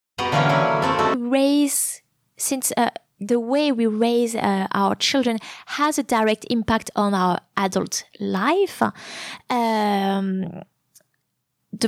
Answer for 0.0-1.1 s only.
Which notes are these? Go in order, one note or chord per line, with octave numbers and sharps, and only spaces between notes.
B3 F#4 G4 D#5 F#5 A#5
D3 E3 A#3 C#4 C#5
F#3 E4
A3 C4 A4
A3 D#4 F#4 A4